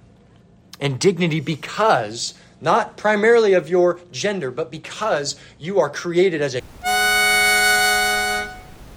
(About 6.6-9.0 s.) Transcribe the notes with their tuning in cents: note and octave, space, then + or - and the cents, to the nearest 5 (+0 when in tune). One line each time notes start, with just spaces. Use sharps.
G#3 +0 F#5 +0